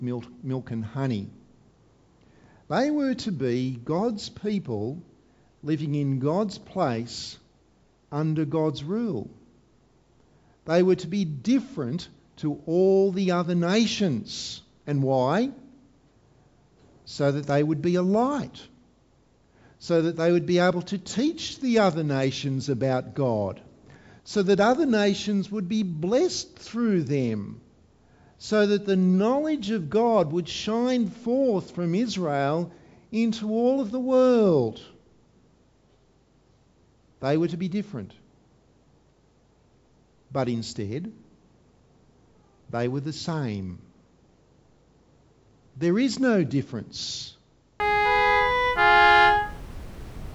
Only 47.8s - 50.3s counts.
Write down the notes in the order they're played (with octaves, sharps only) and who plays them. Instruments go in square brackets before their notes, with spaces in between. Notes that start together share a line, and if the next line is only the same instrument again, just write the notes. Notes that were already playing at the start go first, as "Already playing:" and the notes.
Already playing: [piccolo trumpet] G#4
[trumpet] B4
[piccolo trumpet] F4 [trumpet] G#4